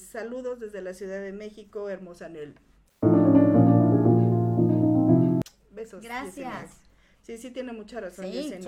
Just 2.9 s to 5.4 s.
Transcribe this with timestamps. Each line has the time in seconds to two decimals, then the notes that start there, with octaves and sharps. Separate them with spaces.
3.02 A2 F3 D#4
3.13 D4
3.25 C#4
3.35 D4
3.54 A#2 F3 C#4
3.67 D4
3.80 E4
3.92 G#4
4.05 A#2 F#4
4.08 F3
4.31 F4
4.56 A#2 F3 D#4
4.69 D#4
4.82 D#4
4.95 C4
5.08 C3 F3 E4